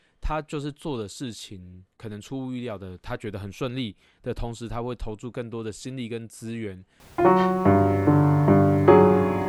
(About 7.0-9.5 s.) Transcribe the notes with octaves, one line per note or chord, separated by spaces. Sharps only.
F4
F#3 F#4
G2
D3
G2
F#3 G#4